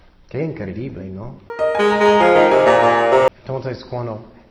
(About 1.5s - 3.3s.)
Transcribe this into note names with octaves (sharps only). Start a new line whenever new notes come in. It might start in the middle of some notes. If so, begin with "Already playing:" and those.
Already playing: A#4
D#5
G#3 G#5
A#5
G#3 A#5
F3 G#5
D#3 A#5
C3 G#5
A#2 A#5
A#2 G#5
C3 A#5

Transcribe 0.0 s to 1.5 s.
Qué increíble, ¿no?